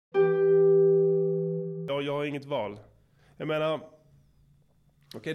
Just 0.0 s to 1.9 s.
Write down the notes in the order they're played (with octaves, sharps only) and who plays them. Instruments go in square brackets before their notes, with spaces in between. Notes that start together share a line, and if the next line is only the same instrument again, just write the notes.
[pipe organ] E3 [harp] G4